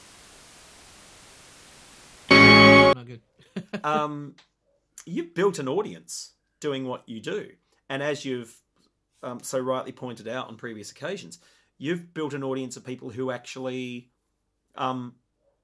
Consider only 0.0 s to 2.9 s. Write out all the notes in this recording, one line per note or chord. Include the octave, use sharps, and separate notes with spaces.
A1 G#3 C#4 F#4 C#5 C#6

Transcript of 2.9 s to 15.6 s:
not good. um, you've built an audience doing what you do, and as you've um, so rightly pointed out on previous occasions, you've built an audience of people who actually, um,